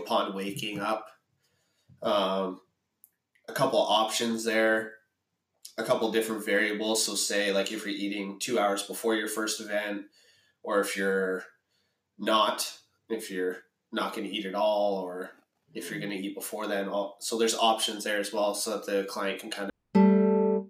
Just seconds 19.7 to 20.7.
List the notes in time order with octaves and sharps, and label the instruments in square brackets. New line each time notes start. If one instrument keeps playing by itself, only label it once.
[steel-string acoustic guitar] G3 A3